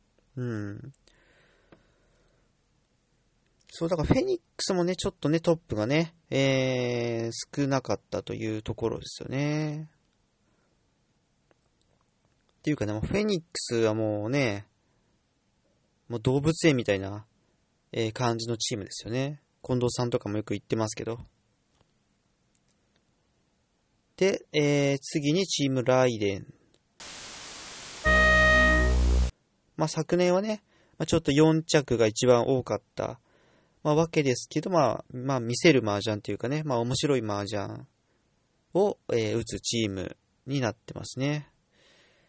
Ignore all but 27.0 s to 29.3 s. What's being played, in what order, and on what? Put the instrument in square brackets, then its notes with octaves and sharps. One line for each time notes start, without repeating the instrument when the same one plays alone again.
[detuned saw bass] B1 [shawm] D#5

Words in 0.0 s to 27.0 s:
うん。そう、だからフェニックスもね、ちょっとね、トップがね、えー、少なかったというところですよね。っていうかね、もうフェニックスはもうね、もう動物園みたいな、えー、感じのチームですよね。近藤さんとかもよく言ってますけど。で、えー、次にチームライデン。